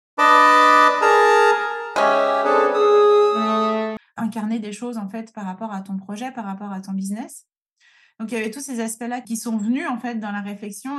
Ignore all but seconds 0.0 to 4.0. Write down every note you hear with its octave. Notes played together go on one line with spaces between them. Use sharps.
D4 B4 D#5 A5 D6
G#4 A#4 A5 A#5
G#3 C#4 G4 E5 G#5
C4 D4 G#4 A4 B4
G#4 D#6 E6
A3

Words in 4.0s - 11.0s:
incarner des choses, en fait, par rapport à ton projet, par rapport à ton business? Donc il y avait tous ces aspects-là qui sont venus en fait dans la réflexion